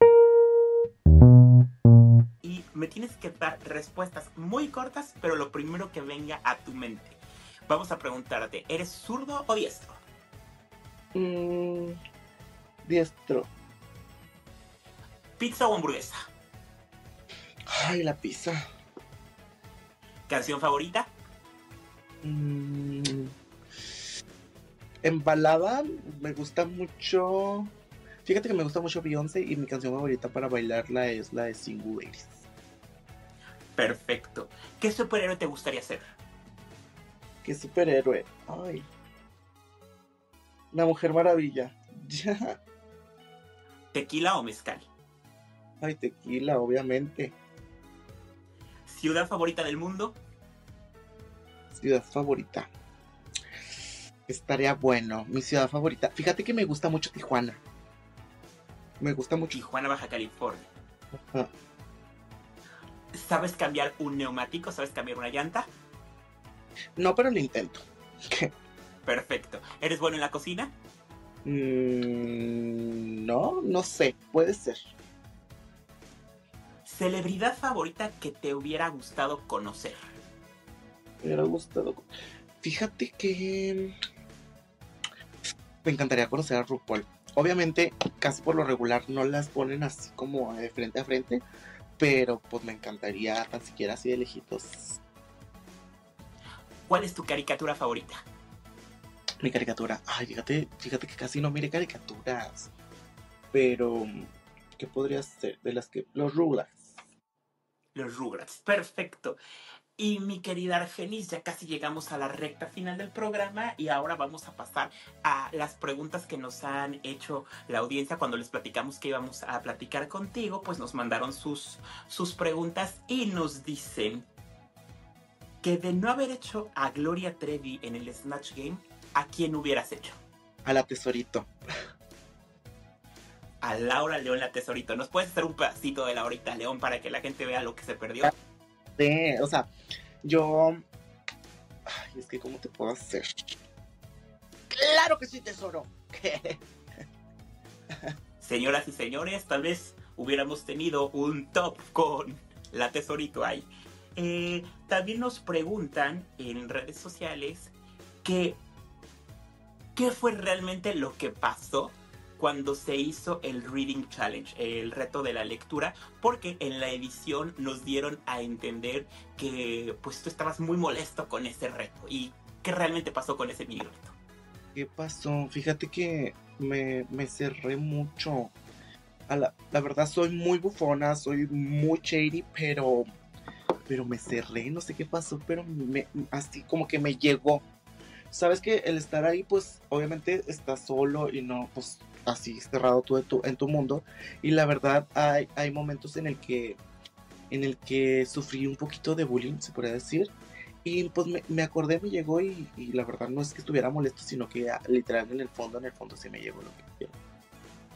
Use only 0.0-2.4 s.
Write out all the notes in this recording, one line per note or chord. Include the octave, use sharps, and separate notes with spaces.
A#4
D#2
B2
A#2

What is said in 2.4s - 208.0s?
y me tienes que dar respuestas muy cortas, pero lo primero que venga a tu mente. Vamos a preguntarte, ¿eres zurdo o diestro? Mm, diestro. ¿Pizza o hamburguesa? Ay, la pizza. ¿Canción favorita? Mm, en balada me gusta mucho. Fíjate que me gusta mucho Beyoncé y mi canción favorita para bailarla es la de Single Ladies. Perfecto. ¿Qué superhéroe te gustaría ser? ¿Qué superhéroe? Ay. La Mujer Maravilla. Ya. ¿Tequila o mezcal? Ay, tequila, obviamente. ¿Ciudad favorita del mundo? Ciudad favorita. Estaría bueno. Mi ciudad favorita. Fíjate que me gusta mucho Tijuana. Me gusta mucho. Tijuana, Baja California. Ajá. ¿Sabes cambiar un neumático? ¿Sabes cambiar una llanta? No, pero lo intento. Perfecto. ¿Eres bueno en la cocina? Mm, no, no sé. Puede ser. ¿Celebridad favorita que te hubiera gustado conocer? Me hubiera gustado. Fíjate que. Me encantaría conocer a RuPaul. Obviamente, casi por lo regular no las ponen así como de frente a frente. Pero pues me encantaría tan siquiera así de lejitos. ¿Cuál es tu caricatura favorita? Mi caricatura. Ay, fíjate, fíjate que casi no mire caricaturas. Pero. ¿Qué podría ser? De las que. Los Rugrats. Los Rugrats. Perfecto. Y mi querida Argenis, ya casi llegamos a la recta final del programa y ahora vamos a pasar a las preguntas que nos han hecho la audiencia cuando les platicamos que íbamos a platicar contigo, pues nos mandaron sus, sus preguntas y nos dicen que de no haber hecho a Gloria Trevi en el Snatch Game, ¿a quién hubieras hecho? A la tesorito. A Laura León la tesorito. ¿Nos puedes hacer un pedacito de Laurita León para que la gente vea lo que se perdió? Sí, o sea, yo. Ay, es que, ¿cómo te puedo hacer? ¡Claro que sí, tesoro! Señoras y señores, tal vez hubiéramos tenido un top con la tesorito ahí. Eh, también nos preguntan en redes sociales que qué fue realmente lo que pasó cuando se hizo el Reading Challenge, el reto de la lectura, porque en la edición nos dieron a entender que pues tú estabas muy molesto con ese reto y qué realmente pasó con ese mini reto. ¿Qué pasó? Fíjate que me, me cerré mucho. La, verdad soy muy bufona, soy muy shady, pero pero me cerré, no sé qué pasó, pero me, así como que me llegó. Sabes que el estar ahí, pues obviamente estás solo y no, pues así cerrado tú en tu, en tu mundo. Y la verdad hay, momentos en el que en el que sufrí un poquito de bullying, se podría decir. Y pues me, acordé, me llegó y, la verdad no es que estuviera molesto, sino que literal en el fondo, en el fondo sí me llegó lo que quiero.